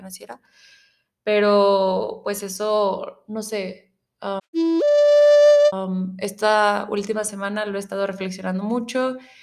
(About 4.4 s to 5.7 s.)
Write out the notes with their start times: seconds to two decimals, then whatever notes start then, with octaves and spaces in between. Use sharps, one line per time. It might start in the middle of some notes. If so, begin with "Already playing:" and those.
4.54 E4
4.81 D5